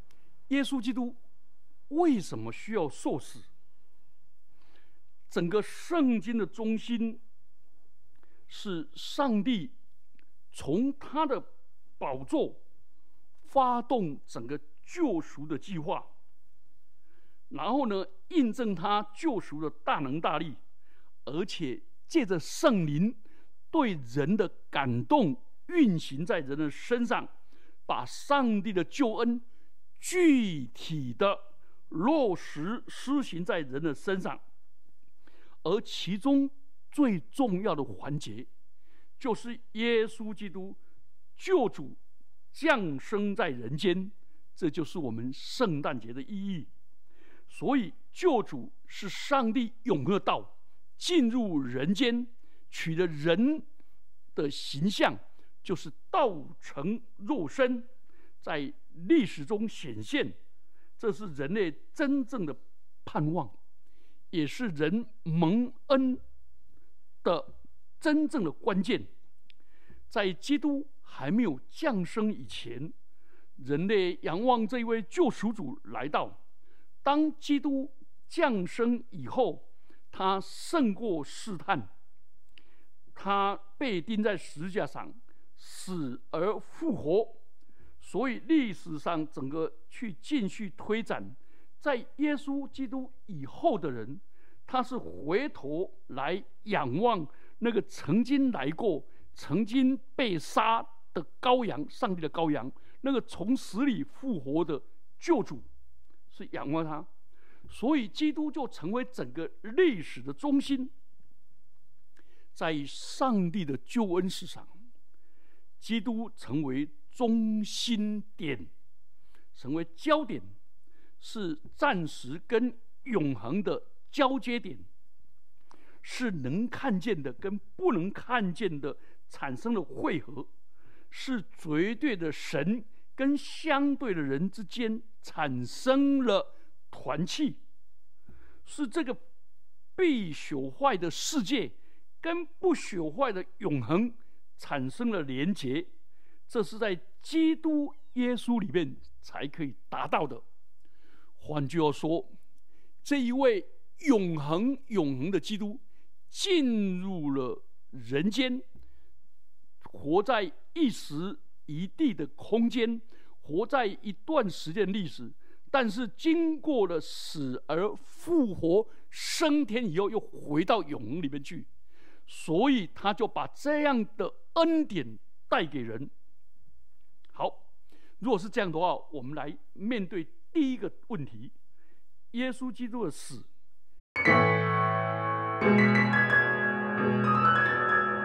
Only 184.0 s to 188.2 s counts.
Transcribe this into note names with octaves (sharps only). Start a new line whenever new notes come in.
C#7
A2 E3 A3 B6
B2 G#3 C#7
B6
B6
G#6
G#6
B2 G#3
D#6
E6
F#6
G#6
A6
G#6